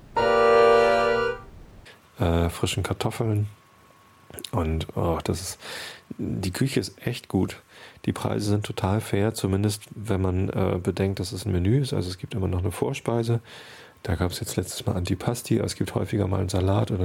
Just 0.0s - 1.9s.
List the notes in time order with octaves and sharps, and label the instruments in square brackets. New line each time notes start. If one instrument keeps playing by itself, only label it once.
[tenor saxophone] A#2 [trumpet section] G4 [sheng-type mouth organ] A#4 B4 F6 [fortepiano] A#5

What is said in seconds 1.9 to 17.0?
äh, frischen Kartoffeln. Und oh, das ist, die Küche ist echt gut. Die Preise sind total fair, zumindest wenn man äh, bedenkt, dass es ein Menü ist. Also es gibt immer noch eine Vorspeise. Da gab es jetzt letztes Mal Antipasti, aber es gibt häufiger mal einen Salat oder